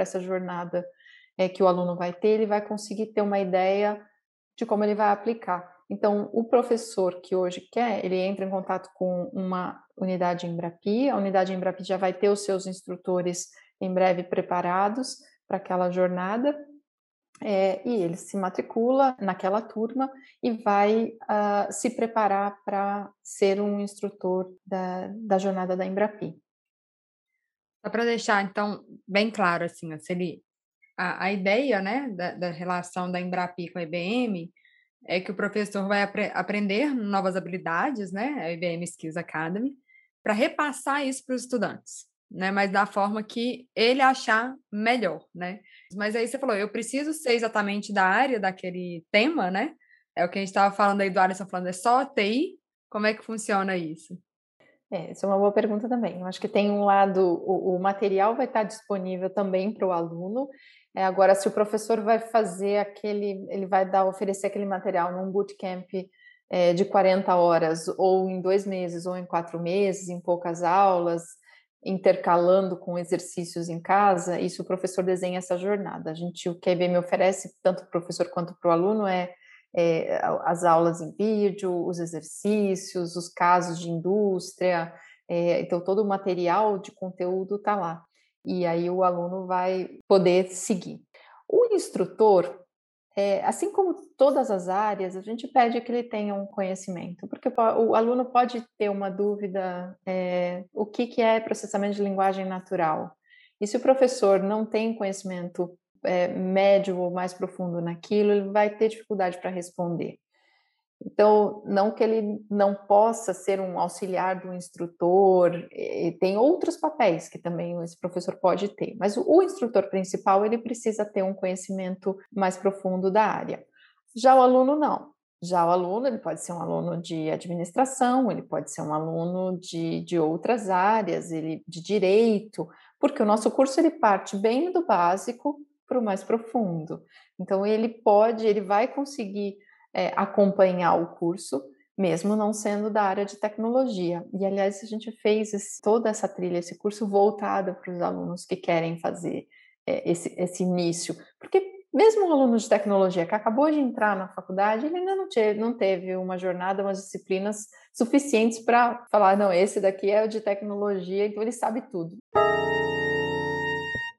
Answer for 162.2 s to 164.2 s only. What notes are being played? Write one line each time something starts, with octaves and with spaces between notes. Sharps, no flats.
F2 D3 G#4 A4 D#5 E5 A#5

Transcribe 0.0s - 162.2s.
essa jornada é, que o aluno vai ter, ele vai conseguir ter uma ideia de como ele vai aplicar. Então, o professor que hoje quer, ele entra em contato com uma unidade Embrapi, a unidade Embrapi já vai ter os seus instrutores em breve preparados para aquela jornada, é, e ele se matricula naquela turma e vai uh, se preparar para ser um instrutor da, da jornada da Embrapi. Só para deixar, então, bem claro, assim, se ele, a, a ideia né, da, da relação da Embrapi com a IBM é que o professor vai apre aprender novas habilidades, né, a IBM Skills Academy, para repassar isso para os estudantes, né, mas da forma que ele achar melhor, né. Mas aí você falou, eu preciso ser exatamente da área daquele tema, né, é o que a gente estava falando aí do Alisson falando, é só TI? Como é que funciona isso? É, essa é uma boa pergunta também. Eu acho que tem um lado, o, o material vai estar disponível também para o aluno, é, agora, se o professor vai fazer aquele, ele vai dar, oferecer aquele material num bootcamp é, de 40 horas, ou em dois meses, ou em quatro meses, em poucas aulas, intercalando com exercícios em casa, isso o professor desenha essa jornada. A gente, o que a IBM oferece, tanto para o professor quanto para o aluno, é, é, as aulas em vídeo, os exercícios, os casos de indústria, é, então todo o material de conteúdo está lá e aí o aluno vai poder seguir. O instrutor, é, assim como todas as áreas, a gente pede que ele tenha um conhecimento, porque o aluno pode ter uma dúvida: é, o que, que é processamento de linguagem natural? E se o professor não tem conhecimento é, médio ou mais profundo naquilo, ele vai ter dificuldade para responder. Então, não que ele não possa ser um auxiliar do instrutor, tem outros papéis que também esse professor pode ter, mas o instrutor principal ele precisa ter um conhecimento mais profundo da área. Já o aluno não. Já o aluno ele pode ser um aluno de administração, ele pode ser um aluno de, de outras áreas, ele de direito, porque o nosso curso ele parte bem do básico para o mais profundo. Então ele pode, ele vai conseguir é, acompanhar o curso, mesmo não sendo da área de tecnologia. E, aliás, a gente fez esse, toda essa trilha, esse curso voltado para os alunos que querem fazer é, esse, esse início. Porque mesmo um aluno de tecnologia que acabou de entrar na faculdade, ele ainda não, teve, não teve uma jornada, umas disciplinas suficientes para falar, não, esse daqui é o de tecnologia, então ele sabe tudo.